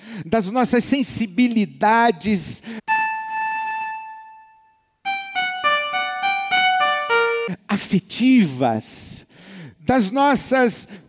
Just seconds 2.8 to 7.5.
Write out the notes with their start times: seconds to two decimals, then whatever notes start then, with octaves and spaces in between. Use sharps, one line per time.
2.88 A5
3.31 A5
5.06 G5
5.35 F#5
5.64 D5
5.93 F#5
6.22 G5
6.51 F#5
6.80 D5
7.10 A#4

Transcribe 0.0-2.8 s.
das nossas sensibilidades